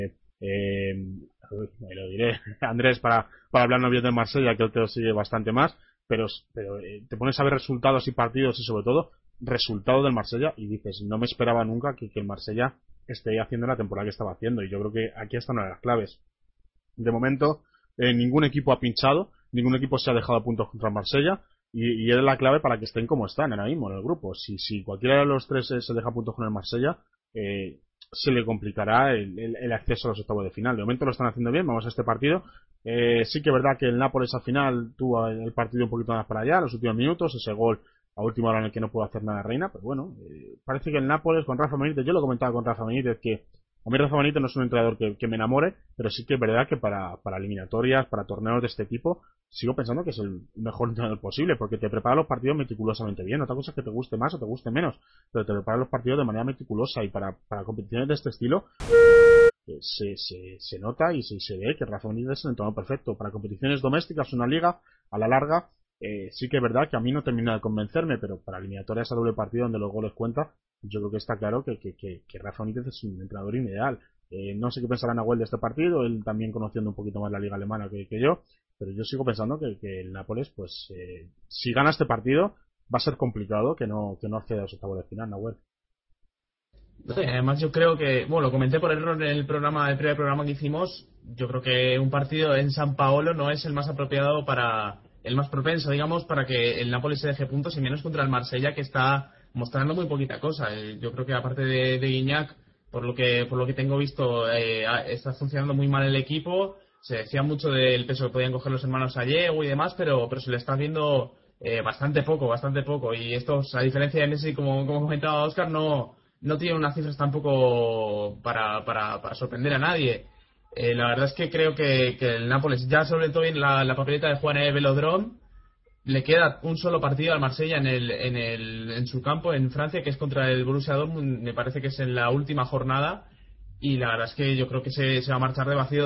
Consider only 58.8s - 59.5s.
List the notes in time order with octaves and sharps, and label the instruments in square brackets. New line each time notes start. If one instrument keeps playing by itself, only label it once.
[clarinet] A#4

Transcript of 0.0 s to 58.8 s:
eh, me lo diré, Andrés, para, para hablarnos bien de Marsella, que te sigue bastante más, pero, pero te pones a ver resultados y partidos y sobre todo resultados del Marsella y dices, no me esperaba nunca que, el Marsella esté haciendo la temporada que estaba haciendo y yo creo que aquí está una de las claves. De momento, ningún equipo ha pinchado, ningún equipo se ha dejado puntos contra Marsella y, y, es la clave para que estén como están ahora mismo en el grupo. Si, si cualquiera de los tres se deja puntos con el Marsella, eh, se le complicará el, el, acceso a los octavos de final. De momento lo están haciendo bien, vamos a este partido. Eh, sí que es verdad que el Nápoles al final tuvo el partido un poquito más para allá, los últimos minutos, ese gol a última hora en el que no pudo hacer nada Reina, pero bueno, eh, parece que el Nápoles con Rafa Benítez, yo lo comentaba con Rafa Benítez que a mí Rafa Benítez no es un entrenador que, me enamore, pero sí que es verdad que para, eliminatorias, para torneos de este tipo, sigo pensando que es el mejor entrenador posible, porque te prepara los partidos meticulosamente bien. Otra cosa es que te guste más o te guste menos, pero te prepara los partidos de manera meticulosa y para, para competiciones de este estilo